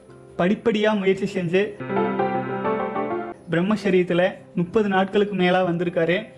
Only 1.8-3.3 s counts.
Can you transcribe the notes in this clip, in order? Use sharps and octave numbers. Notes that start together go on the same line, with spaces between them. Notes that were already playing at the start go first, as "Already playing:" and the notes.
Already playing: C3
G3
F4 A4
G3
C3 G4 C5
C3
G3
A3 A4 D5
A3 G4 C5
A3 D4 G4
A3 F4